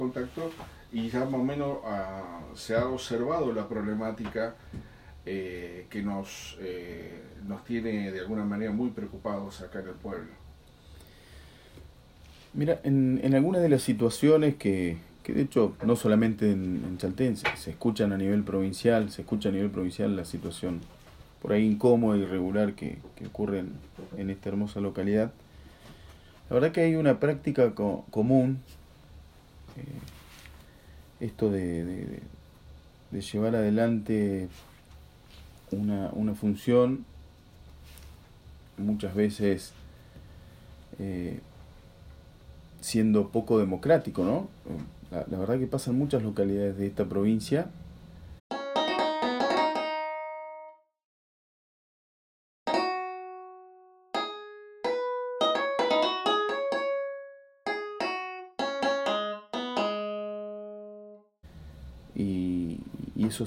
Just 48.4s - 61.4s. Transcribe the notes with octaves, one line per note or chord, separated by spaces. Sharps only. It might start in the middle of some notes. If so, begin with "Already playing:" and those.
C#4
D#4
F#4
D#4
B3
C#4
F#4
D#4
D#4
D#4
F#4
G#4
B4
D#5
C#5
B4
D#4
F#4
G#4
C#5
C#5
G#4
F#4
C#4
C#4
G#3
B3
G#3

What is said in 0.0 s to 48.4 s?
contactos y ya más o menos ah, se ha observado la problemática eh, que nos, eh, nos tiene de alguna manera muy preocupados acá en el pueblo. Mira, en, en algunas de las situaciones que, que de hecho no solamente en, en se, se escuchan a nivel provincial, se escucha a nivel provincial la situación por ahí incómoda y irregular que, que ocurre en, en esta hermosa localidad. La verdad que hay una práctica co- común, eh, esto de, de- llevar adelante una, una función, muchas veces eh, siendo poco democrático, ¿no? La, la verdad que pasan muchas localidades de esta provincia